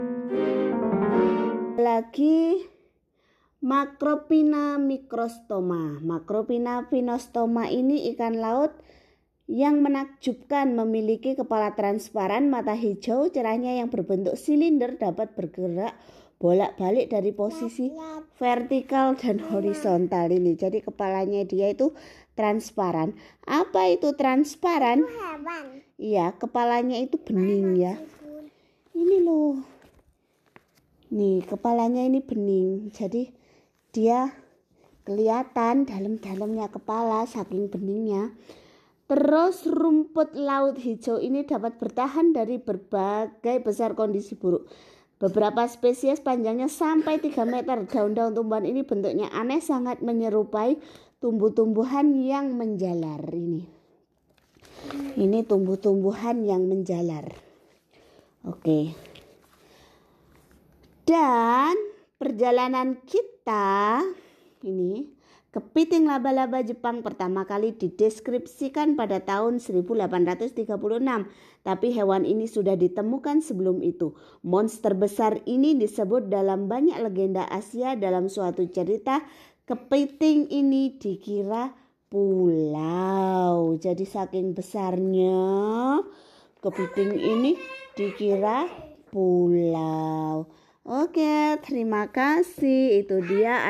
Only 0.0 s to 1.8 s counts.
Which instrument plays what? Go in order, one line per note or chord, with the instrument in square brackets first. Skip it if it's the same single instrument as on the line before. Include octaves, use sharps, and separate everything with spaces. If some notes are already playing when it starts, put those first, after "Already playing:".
Already playing: [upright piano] A#3 B3
[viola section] D#3 G#3 C4 D#4 G4
[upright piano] A#3
A3
G3
G#3
[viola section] F#3 A3 D4 F#4 A#4 [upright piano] A#3